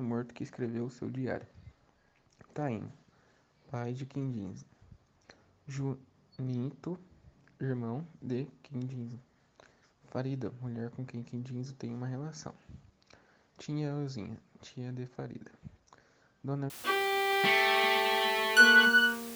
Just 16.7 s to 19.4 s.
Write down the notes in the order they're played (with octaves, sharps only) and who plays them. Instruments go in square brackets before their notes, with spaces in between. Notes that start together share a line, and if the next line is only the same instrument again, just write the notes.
[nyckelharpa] G4
[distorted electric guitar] A3
[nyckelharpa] A#3 [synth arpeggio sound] F#6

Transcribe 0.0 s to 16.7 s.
morto que escreveu o seu diário. Taim, pai de Quindizo. Junito, irmão de Quindizo. Farida, mulher com quem Quindizo tem uma relação. Tinha Elzinha, tia de Farida. Dona